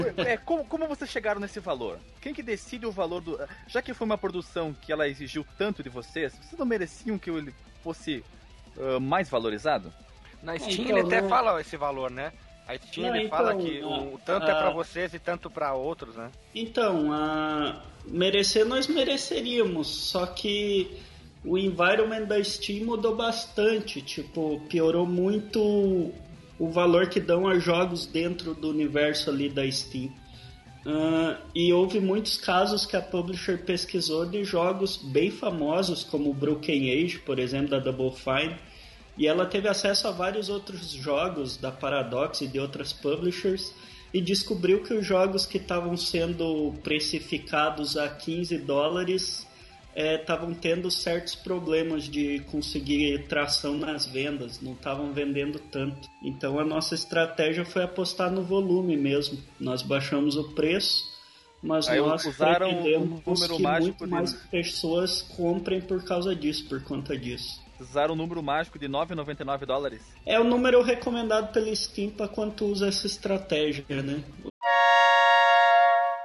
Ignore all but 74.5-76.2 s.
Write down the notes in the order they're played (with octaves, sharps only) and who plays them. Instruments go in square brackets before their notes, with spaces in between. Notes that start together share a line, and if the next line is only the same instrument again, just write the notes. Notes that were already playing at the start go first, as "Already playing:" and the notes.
[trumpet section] C#5 A#5 [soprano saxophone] F5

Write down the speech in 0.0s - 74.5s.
É, como, como vocês chegaram nesse valor? Quem que decide o valor do. Já que foi uma produção que ela exigiu tanto de vocês, vocês não mereciam que ele fosse uh, mais valorizado? Na Steam então, ele até né? fala esse valor, né? A Steam não, ele então, fala que o, tanto é para vocês e tanto para outros, né? Então, a merecer nós mereceríamos, só que o environment da Steam mudou bastante, tipo, piorou muito o valor que dão a jogos dentro do universo ali da Steam. Uh, e houve muitos casos que a publisher pesquisou de jogos bem famosos, como Broken Age, por exemplo, da Double Fine, e ela teve acesso a vários outros jogos da Paradox e de outras publishers e descobriu que os jogos que estavam sendo precificados a 15 dólares estavam é, tendo certos problemas de conseguir tração nas vendas, não estavam vendendo tanto. Então a nossa estratégia foi apostar no volume mesmo. Nós baixamos o preço, mas Aí nós usaram um número que mágico muito mais pessoas comprem por causa disso, por conta disso. Usaram o número mágico de 9,99 dólares? É o número recomendado pelo Steam para quando tu usa essa estratégia, né?